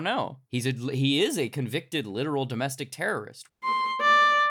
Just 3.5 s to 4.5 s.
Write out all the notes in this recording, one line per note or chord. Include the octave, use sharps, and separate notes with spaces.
C6
D5